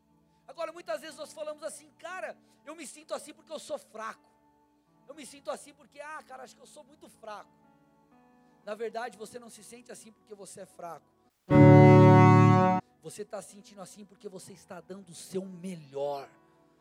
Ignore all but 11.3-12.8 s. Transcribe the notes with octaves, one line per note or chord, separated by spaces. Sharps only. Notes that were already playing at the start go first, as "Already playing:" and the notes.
A2 D3 F#3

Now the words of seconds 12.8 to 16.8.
Você está sentindo assim porque você está dando o seu melhor.